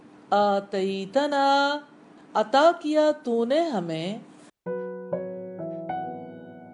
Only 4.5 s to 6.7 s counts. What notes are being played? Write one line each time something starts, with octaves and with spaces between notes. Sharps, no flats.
F#3 B4
F#3 C#5
E3 E5
F#5
B3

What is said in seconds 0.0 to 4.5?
آتیتنا عطا کیا تو نے ہمیں